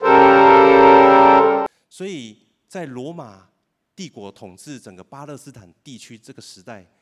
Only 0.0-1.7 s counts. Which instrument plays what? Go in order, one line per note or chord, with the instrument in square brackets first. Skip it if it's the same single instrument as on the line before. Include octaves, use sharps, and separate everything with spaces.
[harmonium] C#3 G3 A4 A#4 C5